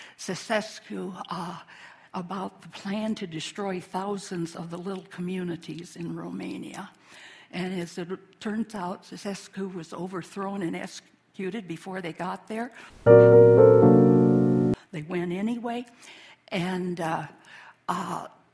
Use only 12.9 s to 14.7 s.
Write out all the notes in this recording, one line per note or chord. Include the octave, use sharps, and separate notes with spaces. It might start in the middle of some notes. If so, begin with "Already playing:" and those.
A#2 F#3 C4 F#4 A#4 D5
A#4
A4 C5
C3 F#3 A#3 D4 F#4